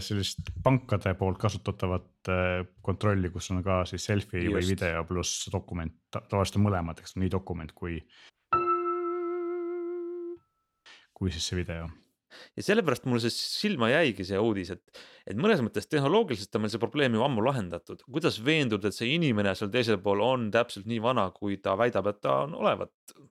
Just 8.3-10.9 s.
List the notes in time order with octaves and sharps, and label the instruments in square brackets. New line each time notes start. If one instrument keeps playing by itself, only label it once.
[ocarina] F4 [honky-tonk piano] E6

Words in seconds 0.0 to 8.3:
sellist pankade poolt kasutatavat äh, kontrolli, kus on ka siis selfie Just. või video pluss dokument, tavaliselt on mõlemad, eks nii dokument kui,